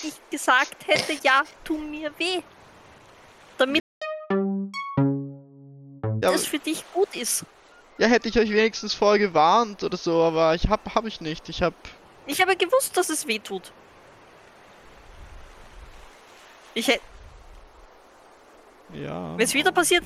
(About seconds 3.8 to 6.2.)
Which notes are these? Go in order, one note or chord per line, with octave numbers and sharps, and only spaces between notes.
D#5
G3
C#6
C#3
A2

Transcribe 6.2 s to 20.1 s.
Ja, aber- es für dich gut ist. Ja, hätte ich euch wenigstens vorher gewarnt oder so, aber ich hab, hab ich nicht. Ich hab, Ich habe gewusst, dass es weh tut. Ich hätte, ja. wenn es wieder passiert,